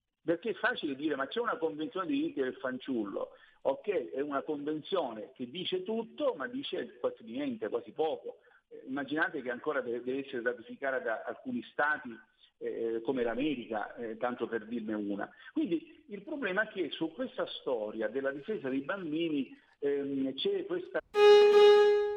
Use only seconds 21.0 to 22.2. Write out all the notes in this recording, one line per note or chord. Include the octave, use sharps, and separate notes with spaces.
G#4
G#4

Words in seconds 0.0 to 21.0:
perché è facile dire ma c'è una convenzione dei diritti del fanciullo, ok, è una convenzione che dice tutto ma dice quasi niente, quasi poco. Eh, immaginate che ancora deve, deve essere ratificata da alcuni stati eh, come l'America, eh, tanto per dirne una. Quindi il problema è che su questa storia della difesa dei bambini ehm, c'è questa